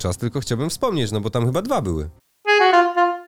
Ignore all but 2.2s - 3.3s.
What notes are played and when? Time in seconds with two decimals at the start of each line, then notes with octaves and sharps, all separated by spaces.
2.48 G#4
2.60 F#4
2.73 F4
2.97 F4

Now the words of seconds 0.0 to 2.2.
czas, tylko chciałbym wspomnieć, no bo tam chyba dwa były,